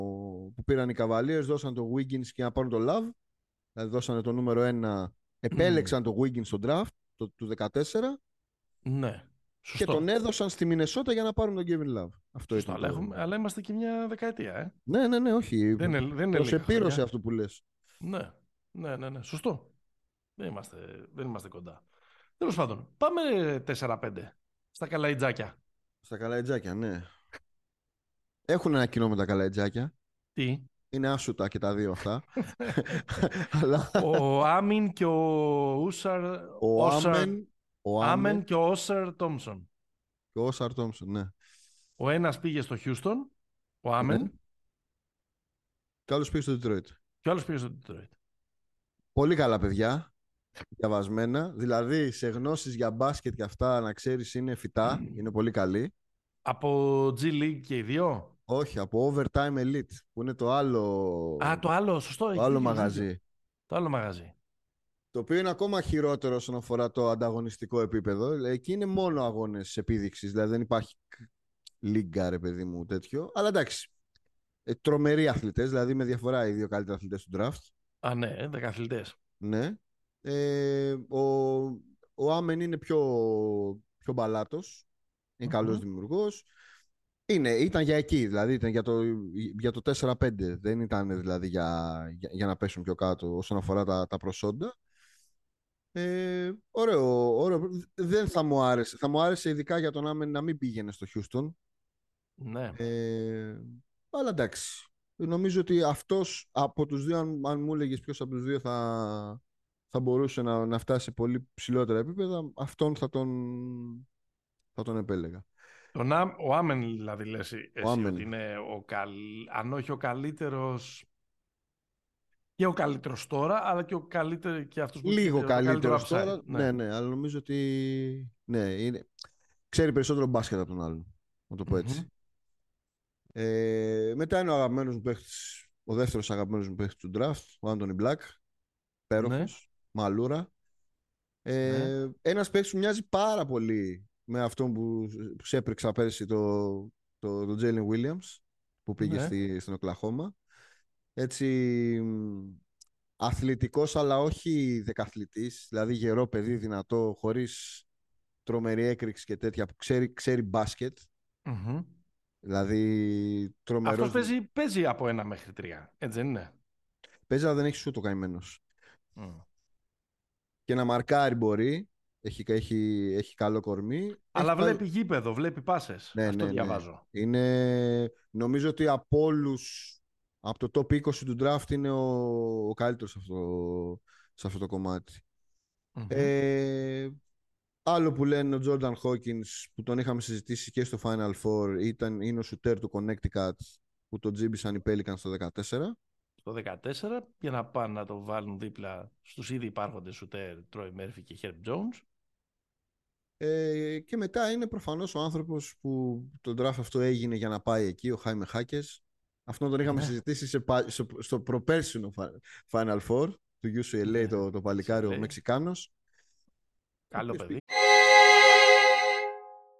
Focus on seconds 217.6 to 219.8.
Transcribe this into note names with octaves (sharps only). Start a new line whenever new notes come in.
G#4 C5 F#5 B6 C7